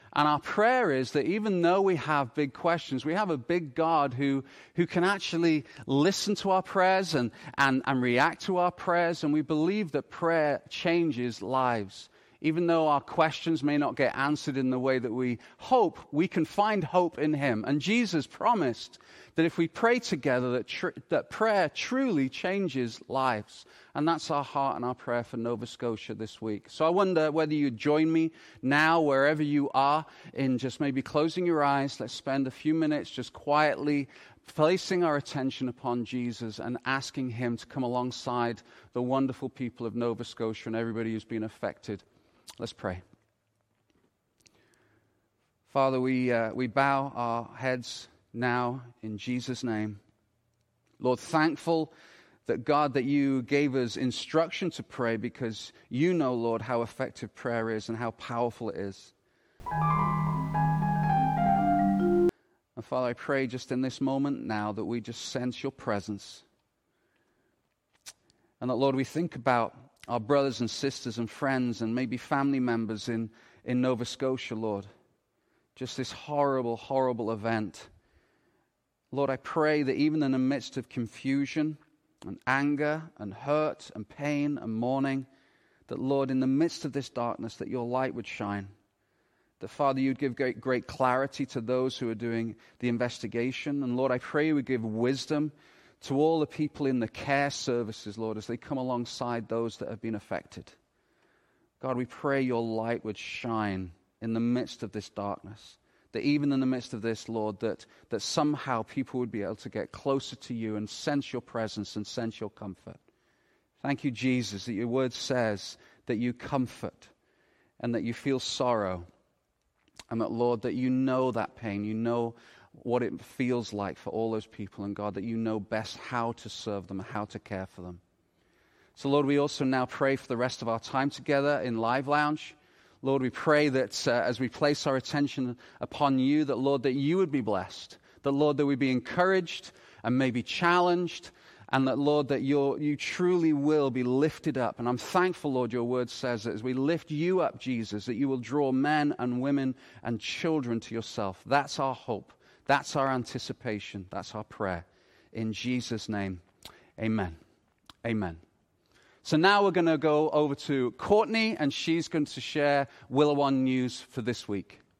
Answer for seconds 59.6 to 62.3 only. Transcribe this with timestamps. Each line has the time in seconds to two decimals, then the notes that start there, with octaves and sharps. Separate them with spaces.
59.66 B5
59.71 D#3 G#5
59.82 D6
59.90 G3 C6
59.99 B5
60.13 D#3
60.27 B5
60.34 C4
60.54 D#3 G#5
60.75 G3
60.82 G#5
60.96 D#3
61.03 G#5
61.09 G5
61.17 C4
61.37 G3 F5
61.46 G5
61.56 D4 F5
61.79 G3
62.00 F4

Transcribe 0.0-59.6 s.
And our prayer is that even though we have big questions, we have a big God who, who can actually listen to our prayers and, and, and react to our prayers. And we believe that prayer changes lives. Even though our questions may not get answered in the way that we hope, we can find hope in Him. And Jesus promised that if we pray together, that, tr- that prayer truly changes lives. And that's our heart and our prayer for Nova Scotia this week. So I wonder whether you join me now, wherever you are, in just maybe closing your eyes. Let's spend a few minutes just quietly placing our attention upon Jesus and asking Him to come alongside the wonderful people of Nova Scotia and everybody who's been affected. Let's pray. Father, we, uh, we bow our heads now in Jesus' name. Lord, thankful that God, that you gave us instruction to pray because you know, Lord, how effective prayer is and how powerful it is.